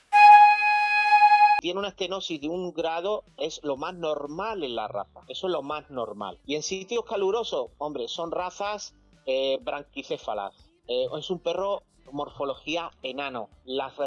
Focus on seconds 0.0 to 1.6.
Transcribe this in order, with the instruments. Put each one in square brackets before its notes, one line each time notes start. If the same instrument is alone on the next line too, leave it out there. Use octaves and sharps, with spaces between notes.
[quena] G#5
G#5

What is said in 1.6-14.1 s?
tiene una estenosis de un grado, es lo más normal en la raza. Eso es lo más normal. Y en sitios calurosos, hombre, son razas eh, branquicéfalas. Eh, es un perro morfología enano. Las